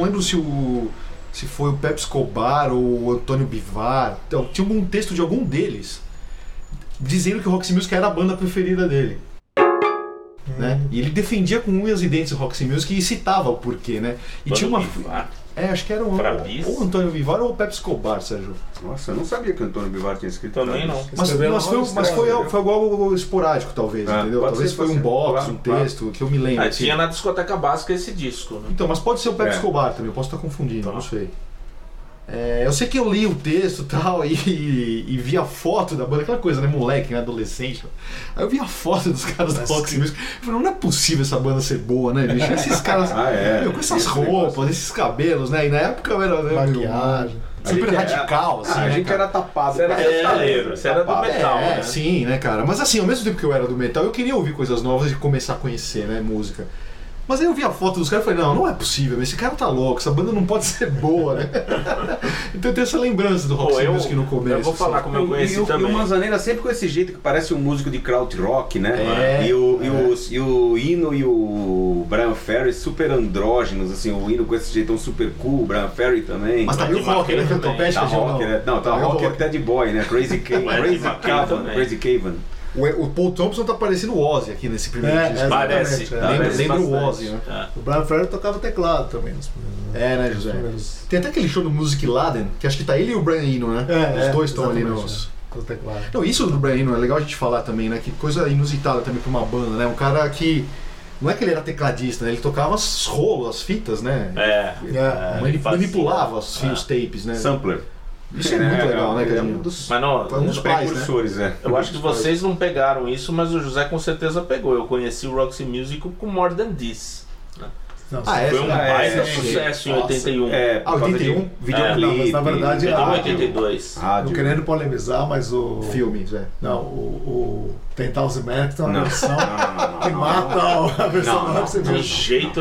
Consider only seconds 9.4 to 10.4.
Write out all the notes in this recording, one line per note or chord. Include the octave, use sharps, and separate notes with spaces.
F4 F#4 G#4 A4 C#5
G#4 D6